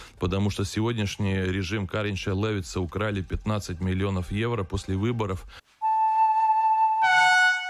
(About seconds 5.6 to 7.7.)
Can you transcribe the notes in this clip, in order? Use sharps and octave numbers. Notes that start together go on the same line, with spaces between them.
A5
F#5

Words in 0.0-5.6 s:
потому что сегодняшний режим Каринша Левица украли 15 миллионов евро после выборов.